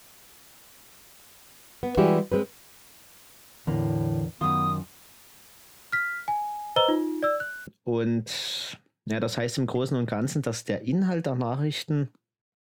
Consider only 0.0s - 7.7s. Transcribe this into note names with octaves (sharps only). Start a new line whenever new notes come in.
B3
E3 G3 G#3 E4 F#4 G4
G#3 C4 B4
E2 A2 D3 A#3
F#2 D#3 B3 F4 D#6
F6 B6
G#5
B4 C5 D#5 A#5 E6 G7
D#4 F4
D5 E6
F#6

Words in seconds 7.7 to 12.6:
und ja, das heißt im Großen und Ganzen, dass der Inhalt der Nachrichten